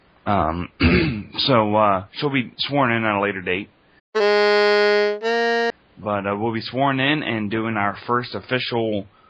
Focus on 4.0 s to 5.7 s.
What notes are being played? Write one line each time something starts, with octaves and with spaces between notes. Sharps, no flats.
A3
G#3
A#3